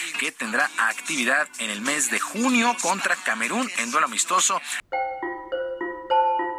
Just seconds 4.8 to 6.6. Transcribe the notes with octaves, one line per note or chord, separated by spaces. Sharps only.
C5 G5
F4
C5
F4
C5 A5
F4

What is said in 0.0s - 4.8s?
que tendrá actividad en el mes de junio contra Camerún en duelo amistoso,